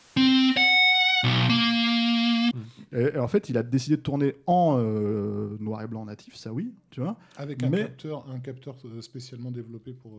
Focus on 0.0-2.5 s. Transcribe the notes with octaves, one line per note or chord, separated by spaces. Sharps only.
C4
F#5
B1
A#3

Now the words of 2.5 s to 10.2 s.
Mm. Et, et en fait, il a décidé de tourner en euh, noir et blanc natif, ça oui, tu vois. Avec un Mais- capteur, un capteur euh, spécialement développé pour.